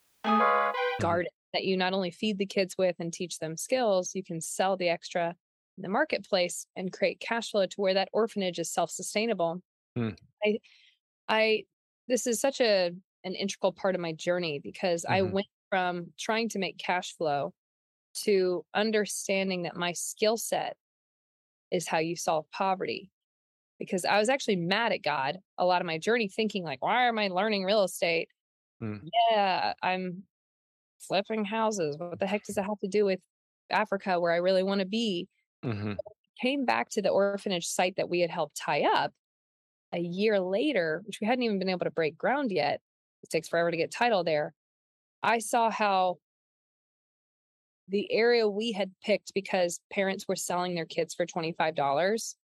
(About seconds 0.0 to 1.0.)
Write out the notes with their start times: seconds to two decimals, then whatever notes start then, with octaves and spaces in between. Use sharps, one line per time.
0.24 A3 G#4 G#5 D#6
0.40 G#3 B4 C#5 F5
0.74 B4 G5 C6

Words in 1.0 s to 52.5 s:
garden that you not only feed the kids with and teach them skills, you can sell the extra in the marketplace and create cash flow to where that orphanage is self-sustainable. Mm. I I this is such a an integral part of my journey because mm-hmm. I went from trying to make cash flow to understanding that my skill set is how you solve poverty. Because I was actually mad at God a lot of my journey, thinking, like, why am I learning real estate? Mm. Yeah, I'm flipping houses. What the heck does that have to do with Africa where I really want to be? Mm-hmm. Came back to the orphanage site that we had helped tie up a year later, which we hadn't even been able to break ground yet, it takes forever to get title there. I saw how the area we had picked because parents were selling their kids for $25,